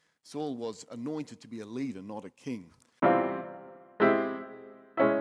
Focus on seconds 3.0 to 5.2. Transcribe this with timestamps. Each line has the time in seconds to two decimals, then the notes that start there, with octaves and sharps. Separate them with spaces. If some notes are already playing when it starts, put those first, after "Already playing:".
3.02 C3 E3 G3 C4 F4
4.00 G#3 C4 E4 G4
4.97 G#3 C#4 E4